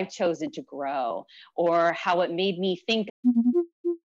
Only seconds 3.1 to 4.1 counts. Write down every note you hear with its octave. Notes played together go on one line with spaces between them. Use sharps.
B3
A#3
B3
F4
F4